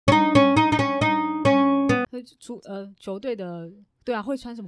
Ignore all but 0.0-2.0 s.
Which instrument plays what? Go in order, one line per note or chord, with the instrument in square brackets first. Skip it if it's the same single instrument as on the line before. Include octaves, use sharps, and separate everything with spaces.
[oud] C#4
D#4
C#4
D#4
D#4
C#4
D#4
C#4
B3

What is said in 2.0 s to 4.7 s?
会出呃球队的。对啊，会穿什么？